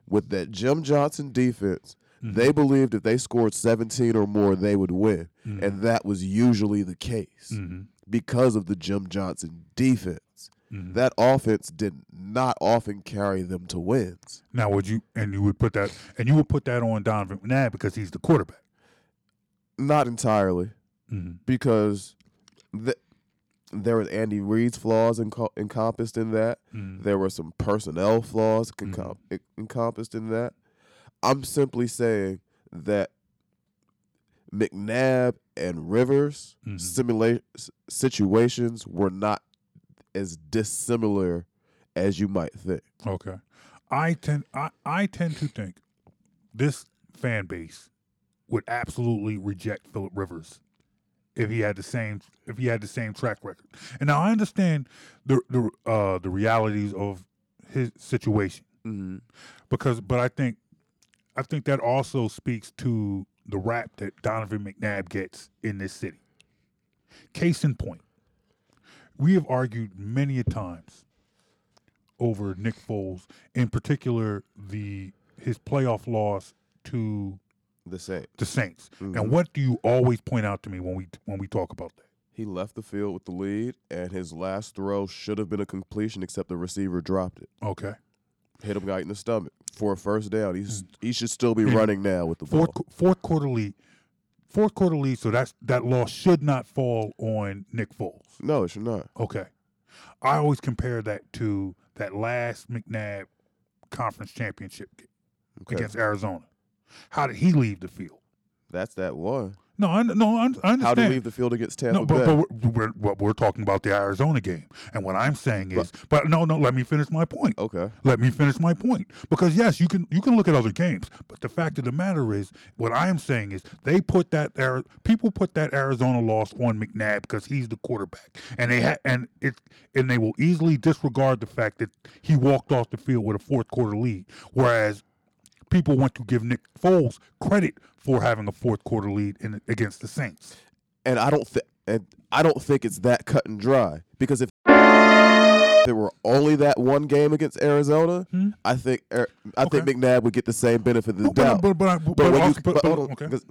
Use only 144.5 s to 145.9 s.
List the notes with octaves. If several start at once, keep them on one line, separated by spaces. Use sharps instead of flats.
A3 C#4 D4 F4 F#4 D#5